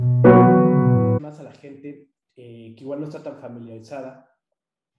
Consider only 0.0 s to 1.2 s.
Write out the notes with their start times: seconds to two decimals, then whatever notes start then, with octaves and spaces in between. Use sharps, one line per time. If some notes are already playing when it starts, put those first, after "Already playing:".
Already playing: B2
0.24 F#3 B3 F#4 B4
0.46 E3
0.58 D3
0.70 C#3
0.82 B2
0.94 A2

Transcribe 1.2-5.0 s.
más a la gente eh, que igual no está tan familiarizada,